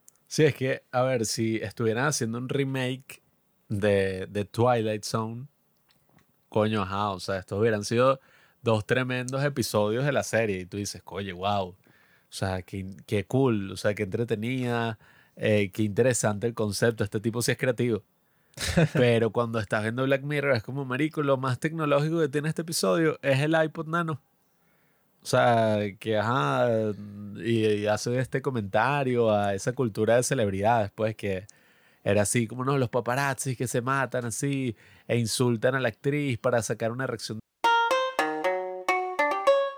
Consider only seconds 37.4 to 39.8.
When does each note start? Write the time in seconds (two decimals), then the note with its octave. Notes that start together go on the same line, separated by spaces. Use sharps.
37.64 A#4
37.91 C5
38.19 D#3
38.44 F#3
38.88 F#4
39.19 D4
39.31 G4
39.47 C#5